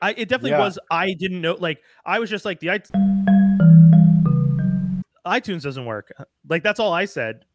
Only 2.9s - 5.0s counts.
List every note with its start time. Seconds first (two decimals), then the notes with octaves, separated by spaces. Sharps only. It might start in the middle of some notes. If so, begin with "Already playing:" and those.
2.94 G3
3.27 G3
3.60 E3
3.93 G3
4.26 C#3
4.59 F#3